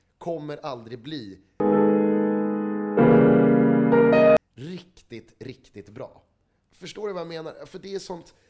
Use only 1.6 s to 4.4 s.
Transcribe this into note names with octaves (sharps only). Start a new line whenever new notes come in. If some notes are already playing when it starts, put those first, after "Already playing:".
Already playing: D#3 G#3 B3 G#4 A4
A4
C#3 E3 G3 A#3
A#4
D#5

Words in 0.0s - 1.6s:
kommer aldrig bli